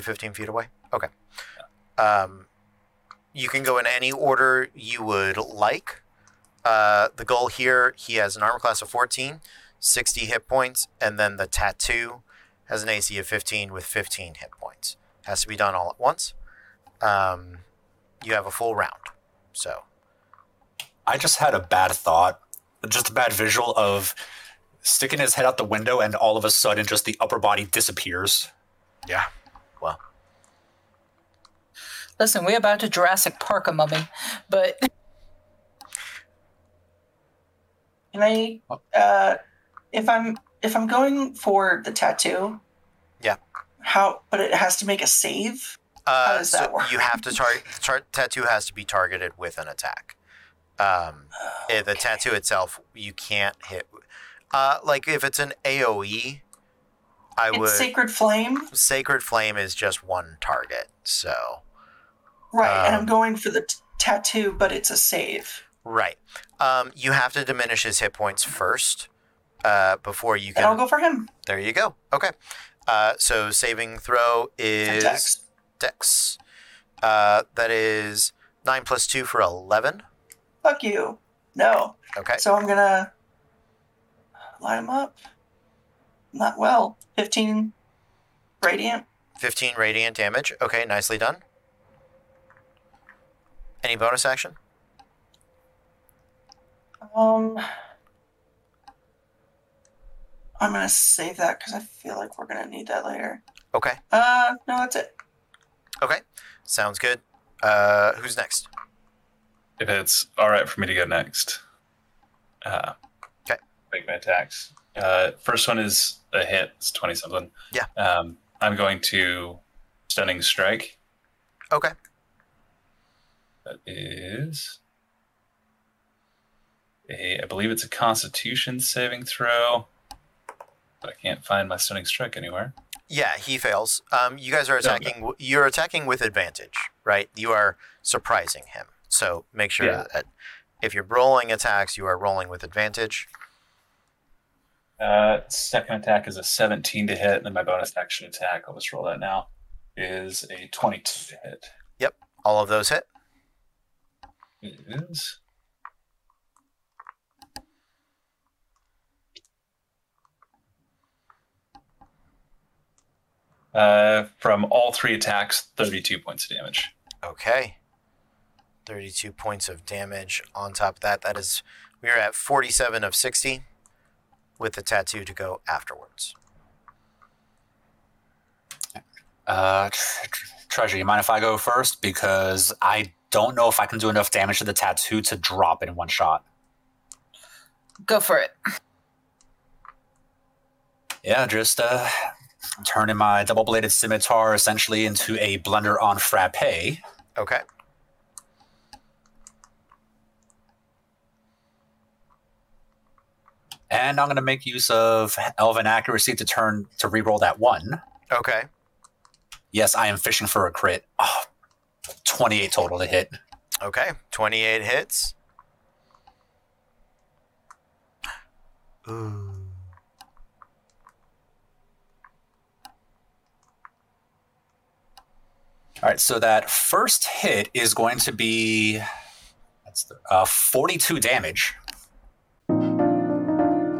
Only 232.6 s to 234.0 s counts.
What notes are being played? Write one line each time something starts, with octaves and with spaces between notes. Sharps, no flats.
A#2 F3 C4 D#4
D4 F4
D4
D#4
D4 F4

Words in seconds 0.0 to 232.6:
15 feet away? Okay. Um, you can go in any order you would like. Uh, the goal here, he has an armor class of 14, 60 hit points, and then the tattoo has an AC of 15 with 15 hit points. Has to be done all at once. Um, you have a full round. So, I just had a bad thought, just a bad visual of sticking his head out the window and all of a sudden just the upper body disappears. yeah. Well, Listen, we're about to Jurassic Park a mummy, but Can I uh if I'm if I'm going for the tattoo? Yeah. How but it has to make a save? uh, does that so work? you have to target. Tar- tattoo has to be targeted with an attack. Um, eh, the tattoo itself, you can't hit. Uh, like if it's an AOE, I It's would. Sacred Flame. Sacred Flame is just one target, so Right, and I'm Um, going for the t- tattoo, but it's a save. right. Um, you have to diminish his hit points first uh, before you And I'll can. go for him. There you go. Okay. Uh, so saving throw is Dex. Dex. Uh, that is nine plus two for eleven. Fuck you. No. Okay. So I'm gonna line him up. Not well. Fifteen radiant. 15 radiant damage. Okay, nicely done. Any bonus action? Um, I'm gonna save that because I feel like we're gonna need that later. Okay. Uh, no, that's it. Okay. Sounds good. Uh, who's next? If it's all right for me to go next. Uh, Make my attacks. Uh, first one is a hit. It's 20 something. Yeah. Um, I'm going to stunning strike. Okay. That is a, I believe it's a Constitution saving throw. But I can't find my stunning strike anywhere. Yeah, he fails. Um, you guys are attacking. You're attacking with advantage, right? You are surprising him. So make sure Yeah. that if you're rolling attacks, you are rolling with advantage. Uh, second attack is a 17 to hit, and then my bonus action attack, I'll just roll that now, is a 22 to hit. Yep, all of those hit. It is. Uh, from all three attacks, 32 points of damage. Okay. 32 points of damage. On top of that, that is we are at 47 of 60 with the tattoo to go afterwards. Uh, tr- tr- Treasure, you mind if I go first? Because I don't know if I can do enough damage to the tattoo to drop it in one shot. Go for it. Yeah, just uh, turning my double bladed scimitar essentially into a blender on frappe. Okay. And I'm going to make use of Elven Accuracy to turn to reroll that one. Okay. Yes, I am fishing for a crit. Oh, 28 total to hit. Okay. 28 hits. Ooh. All right, so that first hit is going to be that's the, uh, 42 damage.